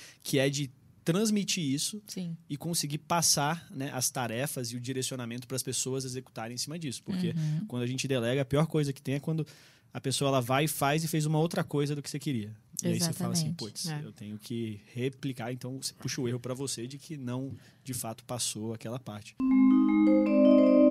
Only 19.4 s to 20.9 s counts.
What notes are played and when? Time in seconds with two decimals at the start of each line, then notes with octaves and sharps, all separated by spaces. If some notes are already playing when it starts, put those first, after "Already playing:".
Already playing: C4
19.51 G#3
19.71 D#4
19.88 G#3
20.07 G#3 C5
20.26 C4 D5
20.45 D#4 D#5
20.51 D5
20.58 C5
20.64 C4 D5